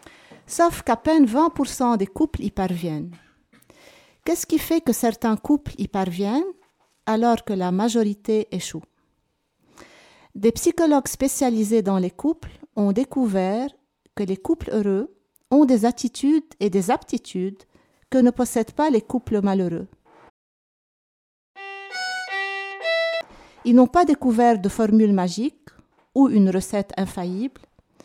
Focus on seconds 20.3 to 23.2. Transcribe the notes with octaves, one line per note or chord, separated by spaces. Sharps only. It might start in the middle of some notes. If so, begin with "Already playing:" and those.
G4
F#5
G4
E5